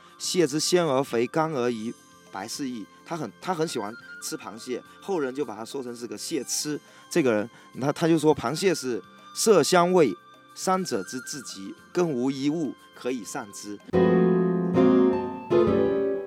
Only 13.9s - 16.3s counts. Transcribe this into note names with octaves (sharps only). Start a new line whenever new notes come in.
F3 G#3 A3 C4 F#4 B4
F#3 G#3 A#3 C4 F#4 F5
A5
A3 F4 G#4 A4 B4
G3 C#4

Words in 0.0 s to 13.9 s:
蟹之鲜而肥，甘而宜，白是益。他很他很喜欢吃螃蟹，后人就把它说成是个蟹痴。这个人，他他就说螃蟹是色香味三者之至极，更无一物可以善之。